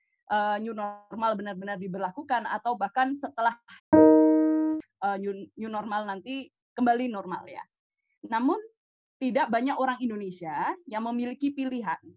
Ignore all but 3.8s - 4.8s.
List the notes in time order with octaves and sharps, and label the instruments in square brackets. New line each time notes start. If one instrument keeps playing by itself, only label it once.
[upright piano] D#4 A#4